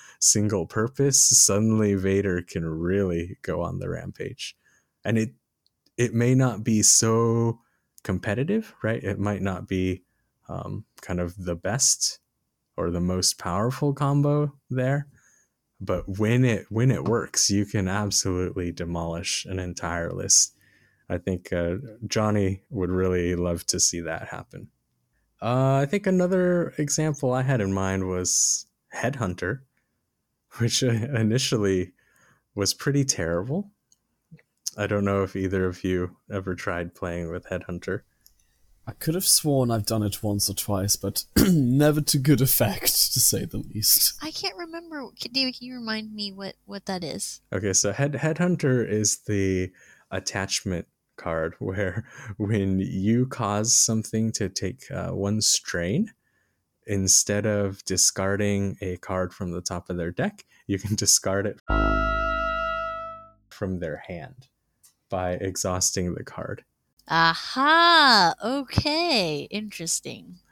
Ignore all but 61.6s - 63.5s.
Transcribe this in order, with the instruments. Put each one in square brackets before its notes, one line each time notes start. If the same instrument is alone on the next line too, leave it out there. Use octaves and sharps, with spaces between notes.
[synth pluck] G#1 [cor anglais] E5 [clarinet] F6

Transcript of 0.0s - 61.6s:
single purpose, suddenly Vader can really go on the rampage. And it it may not be so competitive, right? It might not be um, kind of the best or the most powerful combo there, but when it when it works, you can absolutely demolish an entire list I think uh, Johnny would really love to see that happen. Uh, I think another example I had in mind was Headhunter, which uh, initially was pretty terrible. I don't know if either of you ever tried playing with Headhunter. I could have sworn I've done it once or twice, but never to good effect, to say the least. I can't remember. David, can you remind me what what that is? Okay, so Head Headhunter is the attachment card where when you cause something to take uh, one strain, instead of discarding a card from the top of their deck, you can discard it